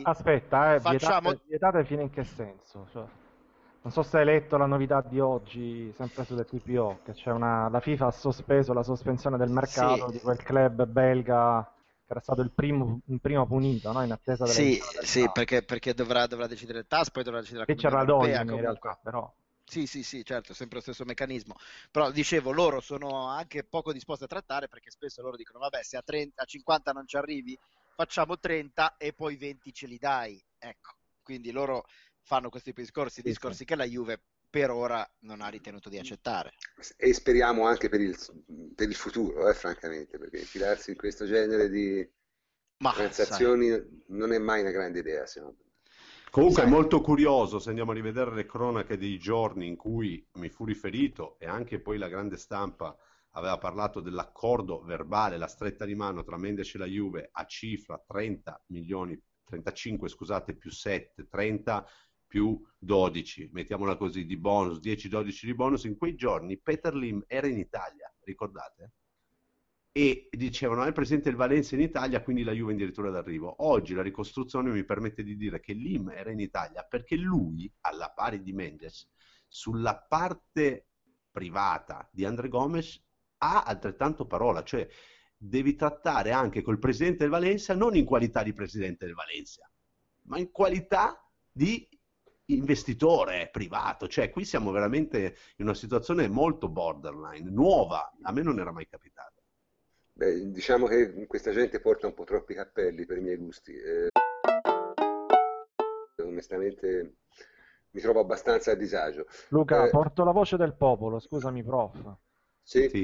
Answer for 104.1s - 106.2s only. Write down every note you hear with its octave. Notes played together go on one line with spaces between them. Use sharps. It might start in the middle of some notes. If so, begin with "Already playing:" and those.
B4 A5
A#3 E5
F3 G3 A4
D#4 G#4
A4 F#5
A4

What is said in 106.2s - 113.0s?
onestamente mi trovo abbastanza a disagio. Luca, Eh, porto la voce del popolo, scusami prof. sì? Sì.